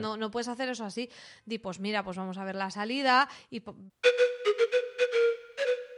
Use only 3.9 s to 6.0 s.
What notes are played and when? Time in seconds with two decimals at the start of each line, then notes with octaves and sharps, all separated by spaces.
4.04 B4
4.18 B4
4.45 G#4
4.58 A#4
4.72 B4
4.99 B4
5.12 A#4
5.58 C#5
5.66 B4